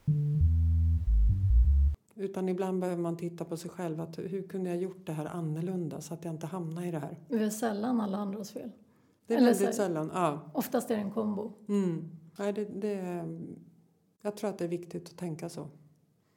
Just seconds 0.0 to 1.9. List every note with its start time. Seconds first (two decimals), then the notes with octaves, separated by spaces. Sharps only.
0.08 D3
0.40 E2
1.07 G#1
1.29 G2
1.50 A#1
1.64 C#2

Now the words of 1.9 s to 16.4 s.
Utan ibland behöver man titta på sig själv. Att hur kunde jag gjort det här annorlunda så att jag inte hamnar i det här? Det är sällan alla andras fel. Det är Eller väldigt sällan. Ja. Oftast är det en kombo. Mm. Nej, det, det, jag tror att det är viktigt att tänka så.